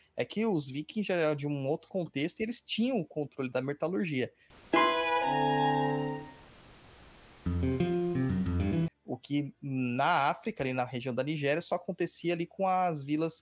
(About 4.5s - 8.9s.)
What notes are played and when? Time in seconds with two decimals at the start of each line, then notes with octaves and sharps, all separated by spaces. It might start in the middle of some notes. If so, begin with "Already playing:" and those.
4.74 E4 B4 G#5 C6
5.25 D3 C4 A#5
7.46 F2
7.63 C3
7.80 F3
8.15 C3
8.29 F#2
8.46 F2
8.60 G2
8.73 E3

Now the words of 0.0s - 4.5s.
É que os vikings já de um outro contexto e eles tinham o controle da metalurgia.